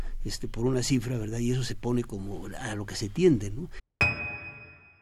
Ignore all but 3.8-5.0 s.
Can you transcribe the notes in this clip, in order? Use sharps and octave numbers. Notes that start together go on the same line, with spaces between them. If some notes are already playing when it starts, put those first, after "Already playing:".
D#7